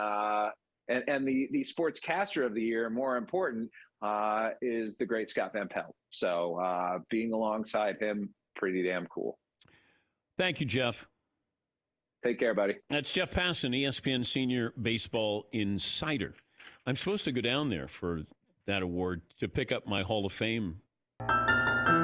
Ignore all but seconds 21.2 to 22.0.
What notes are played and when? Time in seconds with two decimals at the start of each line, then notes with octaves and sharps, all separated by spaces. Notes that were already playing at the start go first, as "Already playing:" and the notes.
Already playing: A#1
21.29 E6 G6
21.48 F6 A6
21.67 F6 A6
21.86 E3 E6 G6